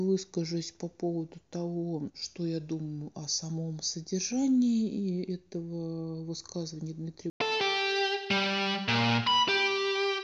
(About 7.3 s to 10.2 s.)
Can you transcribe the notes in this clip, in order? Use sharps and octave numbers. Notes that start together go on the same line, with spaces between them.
A4
G4
G3
A#2
B5
G4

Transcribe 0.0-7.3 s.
выскажусь по поводу того, что я думаю о самом содержании этого высказывания Дмитрия